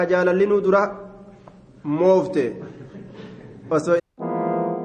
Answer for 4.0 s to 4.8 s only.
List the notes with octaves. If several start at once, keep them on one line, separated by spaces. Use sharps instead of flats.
E3 F3 G#3 A#3 B3